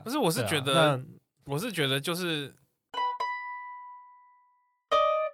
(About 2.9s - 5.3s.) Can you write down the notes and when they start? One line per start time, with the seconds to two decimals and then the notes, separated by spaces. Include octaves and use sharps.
2.94 B4 B5
3.20 B5
4.92 D5 D#5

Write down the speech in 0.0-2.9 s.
不是，我是觉得，我是觉得就是，